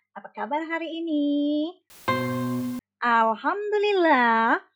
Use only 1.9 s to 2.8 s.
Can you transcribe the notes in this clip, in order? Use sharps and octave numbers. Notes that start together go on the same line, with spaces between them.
B2 C5